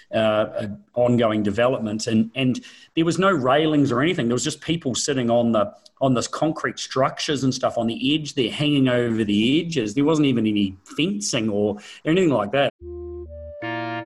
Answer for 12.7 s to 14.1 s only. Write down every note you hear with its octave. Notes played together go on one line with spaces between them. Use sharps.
D#2 F4
D5
A#2 A#3 E4 F4 A6 C#7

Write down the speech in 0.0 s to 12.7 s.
uh, a, ongoing development, and and there was no railings or anything. There was just people sitting on the on this concrete structures and stuff on the edge. They're hanging over the edges. There wasn't even any fencing or anything like that.